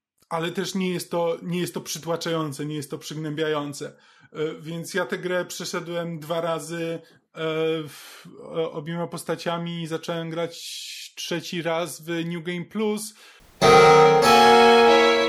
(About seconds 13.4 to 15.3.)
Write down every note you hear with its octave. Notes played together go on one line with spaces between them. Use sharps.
D#3 F#3 A3 C4 A#4
A#3 C#4 F#4 A4 G#5
E4 C#5